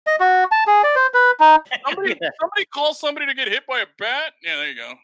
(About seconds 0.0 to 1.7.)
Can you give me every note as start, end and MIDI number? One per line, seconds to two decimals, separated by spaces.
0.07 0.16 75
0.20 0.44 66
0.51 0.64 81
0.67 0.82 68
0.83 0.95 74
0.96 1.07 72
1.14 1.31 71
1.40 1.56 63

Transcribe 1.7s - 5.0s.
somebody, somebody call somebody to get hit by a bat. Yeah, there you go.